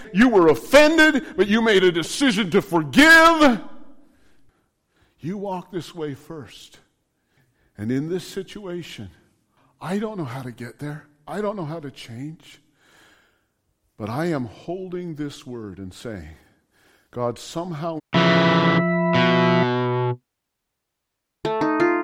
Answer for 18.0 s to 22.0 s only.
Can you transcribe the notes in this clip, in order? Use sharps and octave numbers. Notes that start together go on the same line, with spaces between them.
C#3 E3 F3 E5 B5
B2
A3
D#4
F4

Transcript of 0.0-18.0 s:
You were offended, but you made a decision to forgive. You walk this way first. And in this situation, I don't know how to get there. I don't know how to change. But I am holding this word and saying, God, somehow